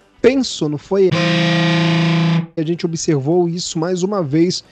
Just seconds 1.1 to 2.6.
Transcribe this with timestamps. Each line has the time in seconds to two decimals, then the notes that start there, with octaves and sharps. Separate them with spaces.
1.12 E3 C5